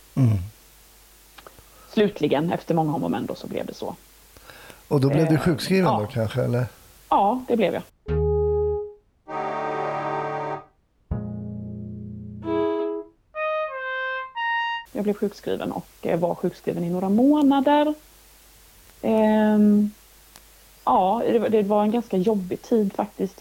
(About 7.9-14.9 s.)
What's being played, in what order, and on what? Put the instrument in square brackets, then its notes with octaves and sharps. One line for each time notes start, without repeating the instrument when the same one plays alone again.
[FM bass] D#2 [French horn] G#4
[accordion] A2 D3 F#3 D#4 G4
[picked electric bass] F2 A#2 G#3
[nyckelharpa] E4 G#4
[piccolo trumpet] D#5
C5
A#5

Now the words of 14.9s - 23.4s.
Jag blev sjukskriven och eh, var sjukskriven i några månader. Ehm, ja, det var, en ganska jobbig tid faktiskt.